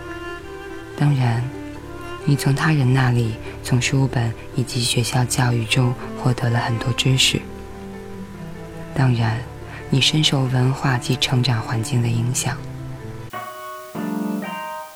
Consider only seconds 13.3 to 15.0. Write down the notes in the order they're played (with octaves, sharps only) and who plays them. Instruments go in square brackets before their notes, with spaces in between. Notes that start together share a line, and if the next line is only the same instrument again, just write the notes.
[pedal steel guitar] F#4 D#5 F#5 C#6
F3 G3 A3 D4 D#4
D#5 G5 A#5 C6